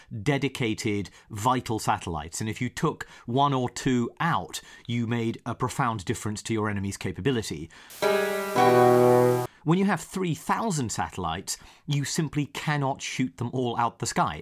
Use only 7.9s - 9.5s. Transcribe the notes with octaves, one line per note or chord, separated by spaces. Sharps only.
G3 G#3
B2 E3 F#4 G4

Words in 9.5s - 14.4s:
When you have 3,000 satellites, you simply cannot shoot them all out the sky.